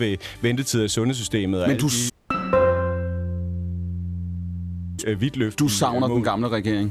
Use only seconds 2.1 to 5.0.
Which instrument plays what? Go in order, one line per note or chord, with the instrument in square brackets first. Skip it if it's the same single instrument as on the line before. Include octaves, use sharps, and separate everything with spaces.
[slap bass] F#3 C4 [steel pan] E6
[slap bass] F2 [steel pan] C5